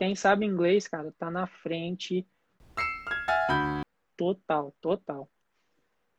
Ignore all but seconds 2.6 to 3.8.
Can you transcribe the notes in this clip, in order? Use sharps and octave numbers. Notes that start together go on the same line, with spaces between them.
E6 C7 C#7 E7
F6 G#6
E5 F#5 G#5 F6 A6
D2 B5 G6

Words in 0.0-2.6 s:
quem sabe inglês, cara, tá na frente